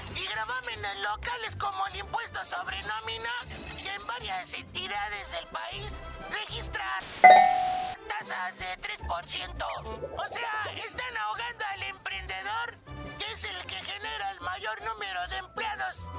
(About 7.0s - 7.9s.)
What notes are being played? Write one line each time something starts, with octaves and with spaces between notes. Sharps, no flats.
F#5
E5
G5